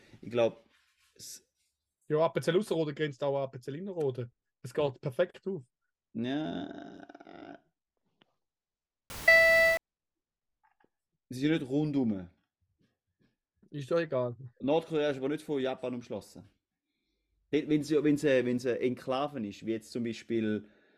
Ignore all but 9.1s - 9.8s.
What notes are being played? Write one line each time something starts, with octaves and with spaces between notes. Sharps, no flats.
E5